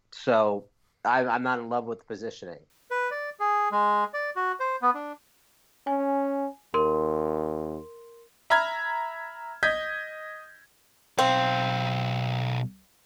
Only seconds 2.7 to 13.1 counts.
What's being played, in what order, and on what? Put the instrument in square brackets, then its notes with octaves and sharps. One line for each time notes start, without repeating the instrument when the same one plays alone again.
[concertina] B4
D5
G#4
G#3
D5
F#4
C5
B3
D4
[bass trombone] C#4 [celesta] G#5
[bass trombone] D#2 [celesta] A#4 C6
[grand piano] E5 A#5 B5 F6 G#6
D#5 G6 G#6 B6
[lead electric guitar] B1 F5 [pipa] C4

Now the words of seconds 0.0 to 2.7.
So I, I'm not in love with the positioning.